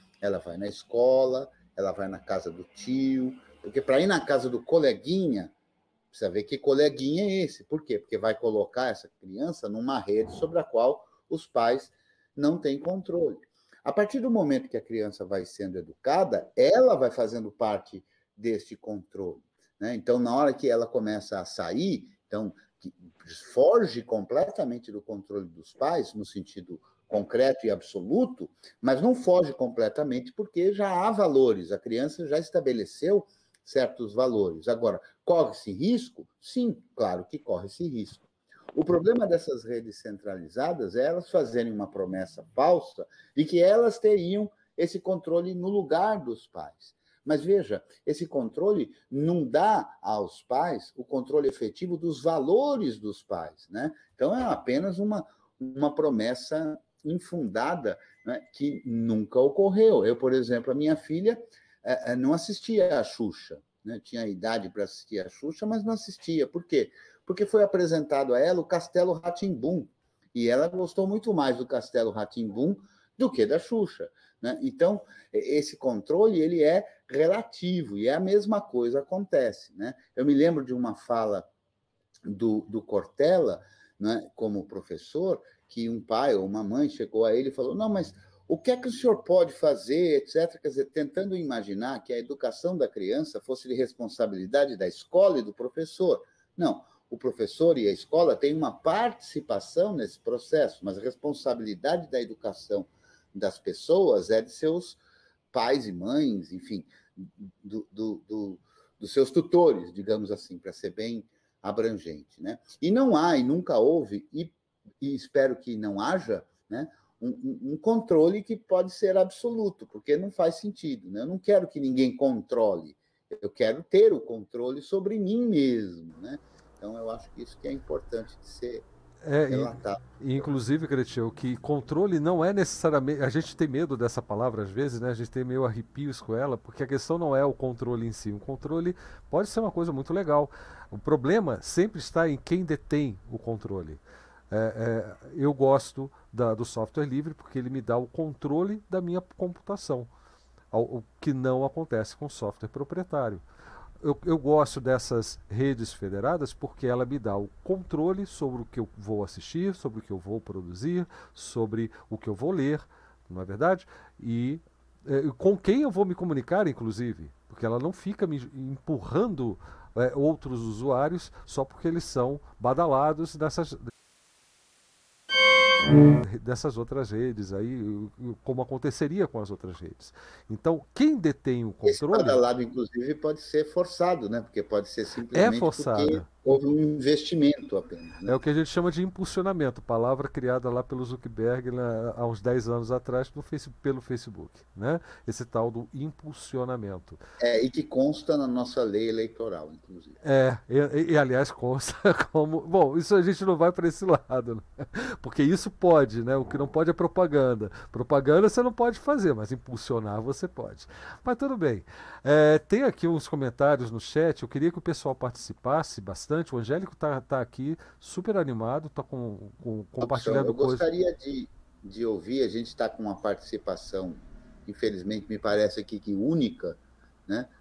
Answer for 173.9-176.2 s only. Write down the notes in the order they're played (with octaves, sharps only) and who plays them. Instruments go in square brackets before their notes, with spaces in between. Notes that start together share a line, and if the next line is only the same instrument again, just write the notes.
[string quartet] C5 C#6 G6
[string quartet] D2 B2 [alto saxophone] D3